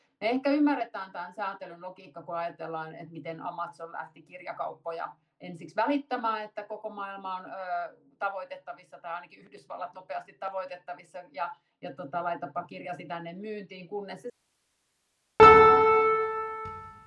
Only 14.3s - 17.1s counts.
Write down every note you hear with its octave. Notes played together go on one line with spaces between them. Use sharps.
A4 E6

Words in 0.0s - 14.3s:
Me ehkä ymmärretään tämän säätelyn logiikka, kun ajatellaan, että miten Amazon lähti kirjakauppoja ensiksi välittämään, että koko maailma on tavoitettavissa tai ainakin Yhdysvallat nopeasti tavoitettavissa ja, ja tota, laitapa kirjasi tänne myyntiin, kunnes se